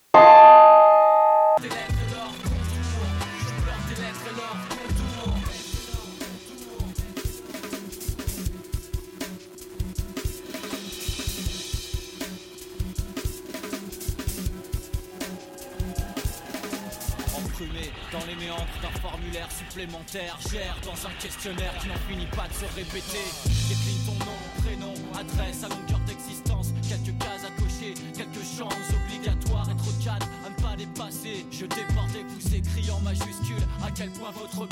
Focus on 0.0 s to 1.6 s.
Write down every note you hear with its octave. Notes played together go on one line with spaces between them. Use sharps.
D#5 G#5 A5 C6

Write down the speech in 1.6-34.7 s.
tes lettres et leurs contours. Je pleure tes lettres et leurs contours. Dans les méandres d'un formulaire supplémentaire Gère dans un questionnaire qui n'en finit pas de se répéter. Décline ton nom, prénom, adresse à longueur d'existence Quelques cases à cocher, quelques chances obligatoires de cadres à ne pas dépasser. Je déborde et vous écris en majuscule À quel point votre